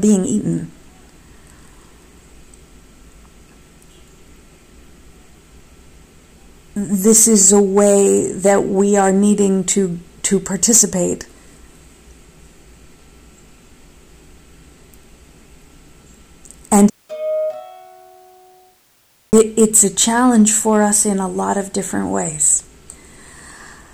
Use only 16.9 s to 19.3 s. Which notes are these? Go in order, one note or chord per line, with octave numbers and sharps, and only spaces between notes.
A#3 D#4 D#5
F#4 E5